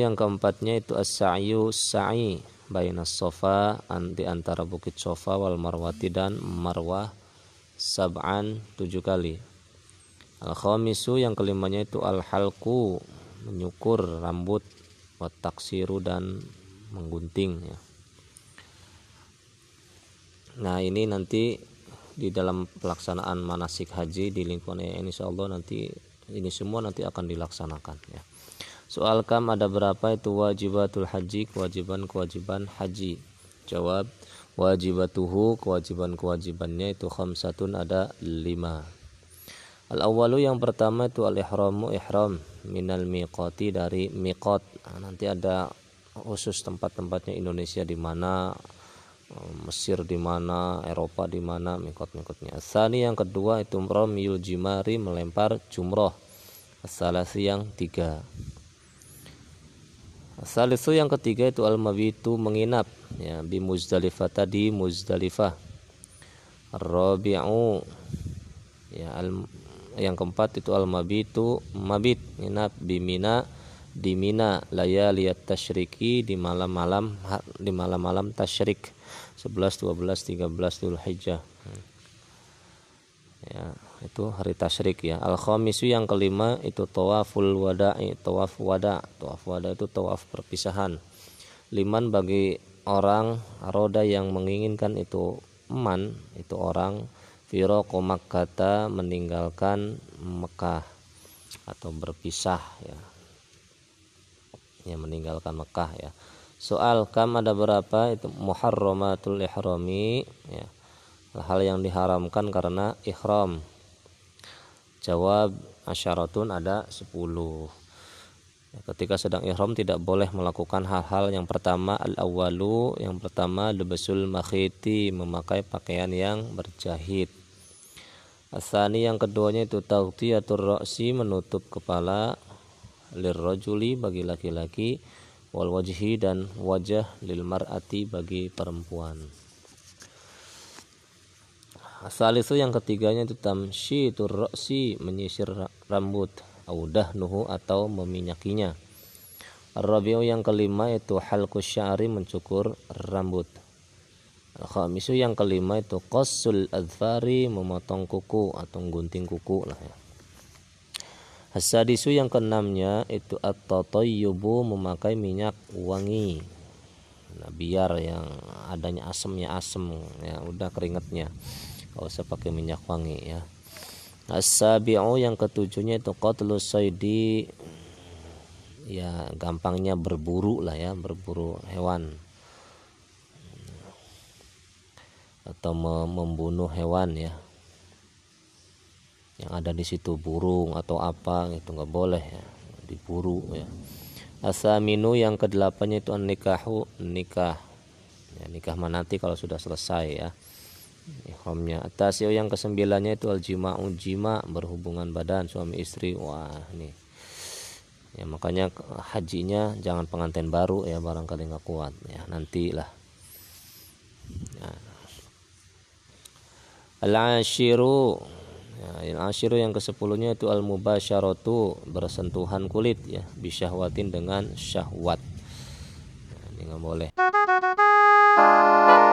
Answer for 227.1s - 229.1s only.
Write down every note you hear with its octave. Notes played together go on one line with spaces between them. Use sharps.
F#4
G#4
F#4
F#4
G#4
G#3 D4 F4
B4
A#4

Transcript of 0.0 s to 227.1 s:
yang keempatnya itu as-sa'yu sa'i bainas sofa di antara bukit sofa wal marwati dan marwah sab'an tujuh kali. Al-khamisu yang kelimanya itu al-halku menyukur rambut wataksiru dan menggunting ya. Nah ini nanti di dalam pelaksanaan manasik haji di lingkungan ini insya Allah nanti ini semua nanti akan dilaksanakan ya. Soal kam ada berapa itu wajibatul haji kewajiban-kewajiban haji. Jawab wajibatuhu kewajiban-kewajibannya itu khamsatun ada lima. Al awalu yang pertama itu al ihramu ihram minal miqati dari miqat. Nah, nanti ada khusus tempat-tempatnya Indonesia di mana eh, Mesir di mana, Eropa di mana, mikot-mikotnya. Asani yang kedua itu ramyul jimari melempar jumroh. Asalasi yang tiga. Asalisu yang ketiga itu al mabitu menginap ya di Muzdalifah tadi Muzdalifah. Rabi'u ya al yang keempat itu al mabitu mabit nginap di Mina di Mina layaliyat tasyriki di malam-malam di malam-malam tasyrik 11 12 13 Dzulhijjah ya itu hari tasyrik ya. Al khamisu yang kelima itu tawaful wada'i tawaf wada. Tawaf wada itu tawaf perpisahan. Liman bagi orang roda yang menginginkan itu eman itu orang Firoko Makkata meninggalkan Mekah atau berpisah ya. Ya meninggalkan Mekah ya. Soal kam ada berapa itu muharramatul ihrami ya. Hal yang diharamkan karena ihram. Jawab asyaratun ada 10. Ya, ketika sedang ihram tidak boleh melakukan hal-hal yang pertama al awalu yang pertama lebesul makhiti memakai pakaian yang berjahit Asani yang keduanya itu taghtiyatur ra'si menutup kepala lirrajuli bagi laki-laki wal wajhi dan wajah lil mar'ati bagi perempuan. Asal itu yang ketiganya itu tamshi ra'si menyisir rambut audah nuhu atau meminyakinya. Rabiu yang kelima itu halqus sya'ri mencukur rambut. Khamisu yang kelima itu qassul adfari memotong kuku atau gunting kuku lah ya. Hasadisu yang keenamnya itu at-tatayyubu memakai minyak wangi. Nah, biar yang adanya asemnya asem ya udah keringetnya. Gak usah pakai minyak wangi ya. As-sabi'u yang ketujuhnya itu qatlu saydi ya gampangnya berburu lah ya berburu hewan atau membunuh hewan ya. Yang ada di situ burung atau apa itu nggak boleh ya. Diburu ya. Asaminu yang kedelapannya itu nikahu nikah. Ya, nikah manati kalau sudah selesai ya. Ihramnya. Atas yang kesembilannya itu aljima'u jima berhubungan badan suami istri. Wah ini. Ya makanya hajinya jangan pengantin baru ya barangkali nggak kuat ya. Nantilah. Ya. Al-ashiru. Ya, al-ashiru yang kesepuluhnya itu al-mubasyaratu bersentuhan kulit ya bisyahwatin dengan syahwat. Ya, ini nggak boleh